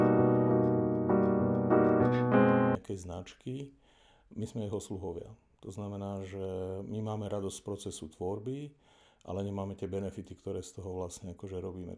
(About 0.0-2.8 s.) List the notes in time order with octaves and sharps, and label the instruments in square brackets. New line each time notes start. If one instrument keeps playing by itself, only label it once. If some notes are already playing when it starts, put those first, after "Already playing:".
Already playing: [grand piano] B2 G3 A#3 D#4 F#4
B2
G3 A#3 D#4 F#4
B2
G3 A#3 D#4 F#4
B2
G3 A#3 D#4 F#4
B2
G#3 C4